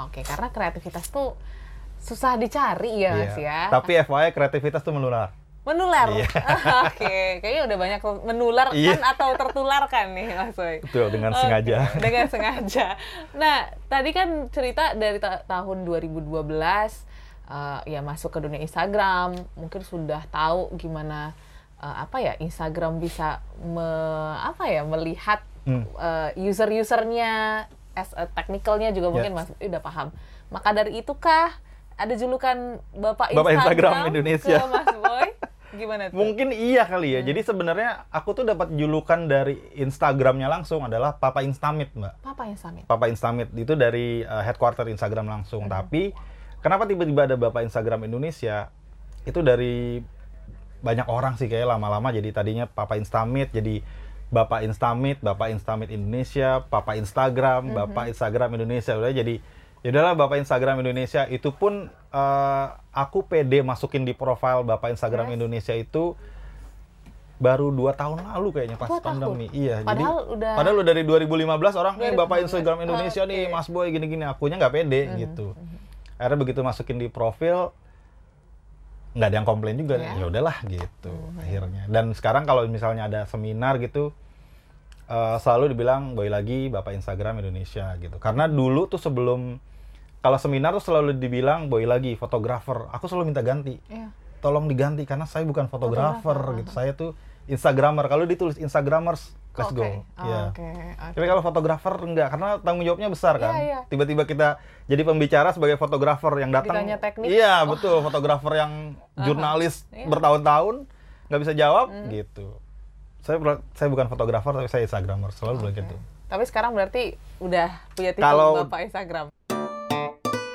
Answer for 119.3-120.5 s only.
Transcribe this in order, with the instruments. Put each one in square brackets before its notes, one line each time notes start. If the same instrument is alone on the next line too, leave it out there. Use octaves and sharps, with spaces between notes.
[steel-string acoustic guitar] D2 D5
D3
D5
B4